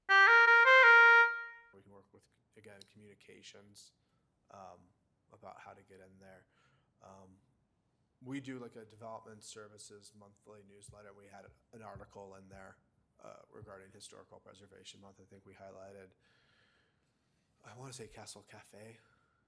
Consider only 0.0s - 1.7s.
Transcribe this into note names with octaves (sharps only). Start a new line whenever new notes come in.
G4
A#4
A#4
C5
A#4